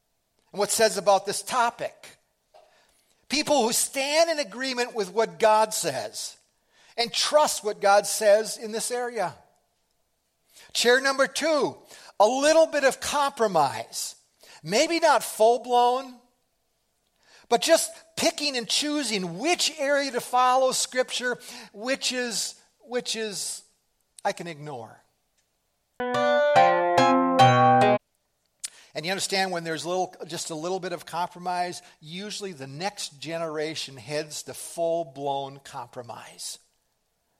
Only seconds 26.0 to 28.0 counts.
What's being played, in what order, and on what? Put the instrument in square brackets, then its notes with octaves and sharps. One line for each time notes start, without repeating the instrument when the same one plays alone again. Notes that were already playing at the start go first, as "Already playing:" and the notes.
Already playing: [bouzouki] B3
D4
F3 G5
C4 G#5
B2 G5
G#3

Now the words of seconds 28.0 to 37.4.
And you understand when there's little, just a little bit of compromise, usually the next generation heads to full blown compromise.